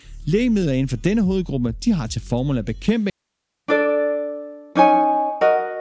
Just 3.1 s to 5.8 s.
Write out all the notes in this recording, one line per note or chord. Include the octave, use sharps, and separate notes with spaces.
D4 A4 D5
C#4 D#4 C#5 G#5
F#4 A#4 D#5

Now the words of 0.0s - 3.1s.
Lægemidler inden for denne hovedgruppe de har til formål at bekæmpe